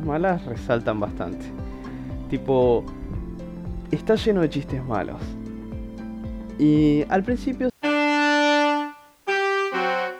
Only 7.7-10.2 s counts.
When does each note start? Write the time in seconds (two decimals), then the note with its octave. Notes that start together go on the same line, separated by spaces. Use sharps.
7.83 D4
9.28 G4
9.73 F#3 C4 F#4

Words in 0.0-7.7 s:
malas resaltan bastante. Tipo, está lleno de chistes malos. Y al principio